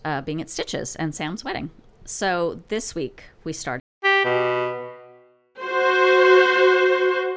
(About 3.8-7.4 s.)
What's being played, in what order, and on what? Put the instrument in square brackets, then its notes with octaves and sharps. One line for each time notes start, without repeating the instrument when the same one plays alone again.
[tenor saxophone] G4
B2
[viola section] F#4 C5